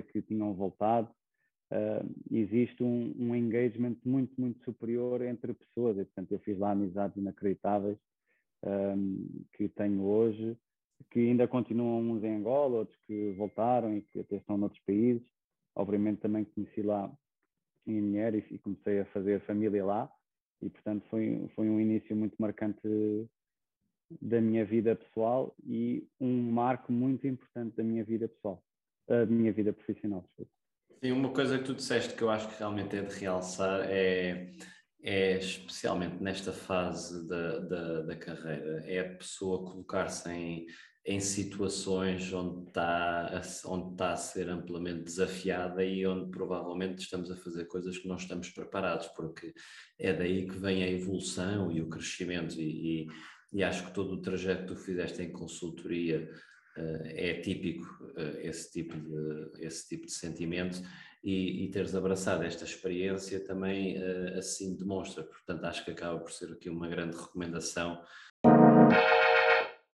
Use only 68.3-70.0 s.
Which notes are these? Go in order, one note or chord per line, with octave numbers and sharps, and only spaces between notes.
D3 F3 G#3 A#3 B3 D#4
A#4 C5 D#5 F#5 G#5 A5